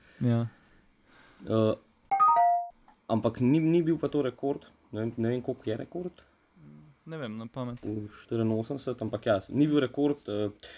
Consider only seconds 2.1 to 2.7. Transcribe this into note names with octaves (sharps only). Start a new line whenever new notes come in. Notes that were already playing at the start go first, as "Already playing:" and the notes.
G5
D#6
A#5
F5